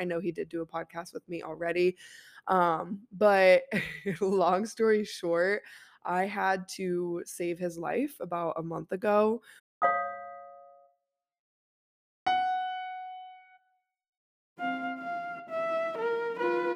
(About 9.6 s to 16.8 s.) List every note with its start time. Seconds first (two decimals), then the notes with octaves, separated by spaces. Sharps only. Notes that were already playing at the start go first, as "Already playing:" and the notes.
9.82 C#5 F5 D#6
12.26 F#5
14.59 C4 F5
14.99 F5
15.50 E5
15.98 A#4
16.40 F4 B4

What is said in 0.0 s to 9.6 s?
I know he did do a podcast with me already. Um, but long story short, I had to save his life about a month ago